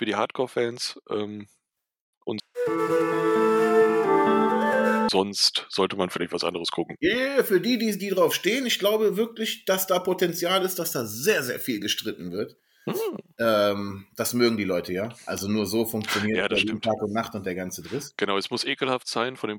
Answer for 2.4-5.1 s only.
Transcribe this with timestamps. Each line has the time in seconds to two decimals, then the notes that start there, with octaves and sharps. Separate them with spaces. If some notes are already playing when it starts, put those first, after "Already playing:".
2.56 B4
2.67 E3 A4
2.78 A4
2.90 E3 B4
3.01 A4
3.12 E4
3.36 A3
3.58 F4
3.81 E3
4.04 D4 G4
4.27 A3
4.49 A3 B4
4.62 D5
4.72 A3 C5
4.84 B4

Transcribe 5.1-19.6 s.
sonst sollte man vielleicht was anderes gucken. Yeah, für die, die, die drauf stehen, ich glaube wirklich, dass da Potenzial ist, dass da sehr, sehr viel gestritten wird. Hm. Ähm, das mögen die Leute ja. Also nur so funktioniert Ja, das stimmt. Tag und Nacht und der ganze Driss. Genau, es muss ekelhaft sein von den